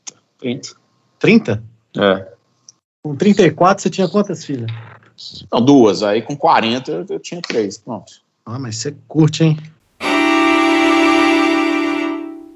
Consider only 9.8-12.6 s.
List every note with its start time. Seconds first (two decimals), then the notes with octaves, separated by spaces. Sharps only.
9.99 D4 E4 F#4 G4 A#5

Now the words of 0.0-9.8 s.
30. 30? É. Com 34 você tinha quantas filhas? Não, duas. Aí com 40 eu, tinha três. Pronto. Ah, mas você curte, hein?